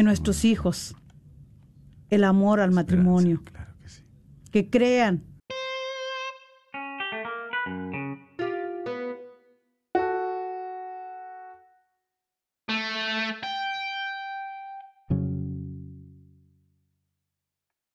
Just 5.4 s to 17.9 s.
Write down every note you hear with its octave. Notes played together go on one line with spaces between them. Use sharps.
C5
C#4
G4
A3
A#3
B4
F#2
C#3
F4 G4
B3
F#4 A4
A3
G5
F2 C#3 F#3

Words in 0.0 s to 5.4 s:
nuestros hijos el amor al matrimonio. que, crean